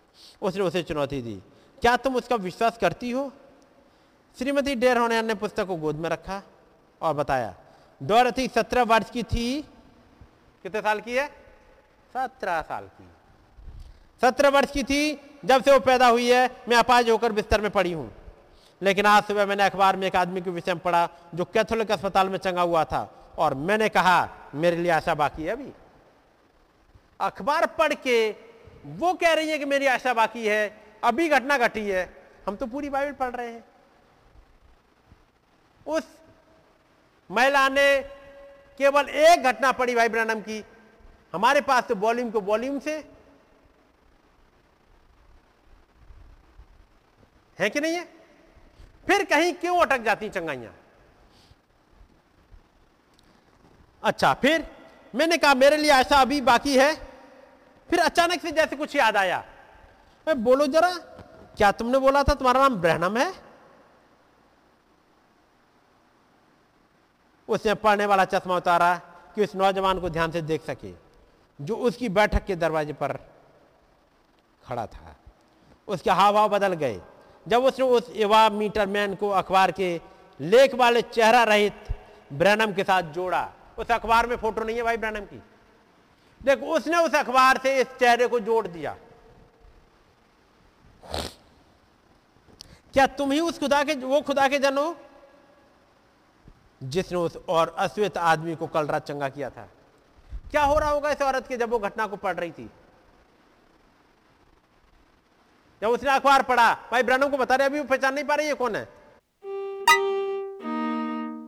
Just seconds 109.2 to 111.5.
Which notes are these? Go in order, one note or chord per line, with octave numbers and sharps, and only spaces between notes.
G4
G4 A#5 D#6 B6
A#3 D#4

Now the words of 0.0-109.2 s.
उसने उसे चुनौती दी। क्या तुम उसका विश्वास करती हो? श्रीमती डेर होने ने पुस्तक को गोद में रखा और बताया, डोरथी सत्रह वर्ष की थी। कितने साल की है? सत्रह साल की। सत्रह वर्ष की थी, जब से वो पैदा हुई है, मैं अपाज होकर बिस्तर में पड़ी हूँ। लेकिन आज सुबह मैंने अखबार में एक आदमी के विषय में पढ़ा, जो कैथोलिक अस्पताल में चंगा हुआ था, और मैंने कहा, मेरे लिए आशा बाकी है अभी। अखबार पढ़ के वो कह रही है कि मेरी आशा बाकी है, अभी घटना घटी है, हम तो पूरी बाइबल पढ़ रहे हैं। उस महिला ने केवल एक घटना पढ़ी भाई ब्रनम की, हमारे पास तो वॉल्यूम को वॉल्यूम से। है कि नहीं है? फिर कहीं क्यों अटक जाती चंगाइयाँ? अच्छा फिर मैंने कहा, मेरे लिए ऐसा अभी बाकी है। फिर अचानक से जैसे कुछ याद आया। मैं बोलो जरा, क्या तुमने बोला था तुम्हारा नाम ब्रहणम है? उसने पढ़ने वाला चश्मा उतारा कि उस नौजवान को ध्यान से देख सके, जो उसकी बैठक के दरवाजे पर खड़ा था। उसके हाव भाव बदल गए। जब उसने उस युवा मीटर मैन को अखबार के लेख वाले चेहरा रहित ब्रैनम के साथ जोड़ा, उस अखबार में फ़ोटो नहीं है भाई ब्रैनम की। देख, उसने उस अखबार से इस चेहरे को जोड़ दिया। क्या तुम ही उस खुदा के, वो खुदा के जन हो? जिसने उस और अश्वेत आदमी को कल रात चंगा किया था। क्या हो रहा होगा इस औरत के जब वो घटना को पढ़ रही थी? जब उसने अखबार पढ़ा, भाई ब्रहणों को बता रहे, अभी वो पहचान नहीं पा रही है कौन है?